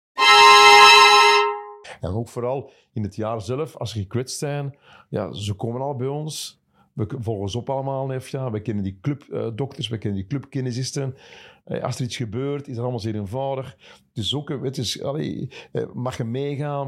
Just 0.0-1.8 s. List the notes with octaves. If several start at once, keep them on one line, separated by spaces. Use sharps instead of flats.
G#4 A#5 C6 E6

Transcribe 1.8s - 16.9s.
En ook vooral in het jaar zelf, als ze gekwetst zijn. Ja, ze komen al bij ons. We volgen ze op allemaal. Nef, ja. We kennen die clubdokters, we kennen die clubkinesisten. Eh, als er iets gebeurt, is dat allemaal zeer eenvoudig. Dus ook, het is, allee, eh, mag je meegaan?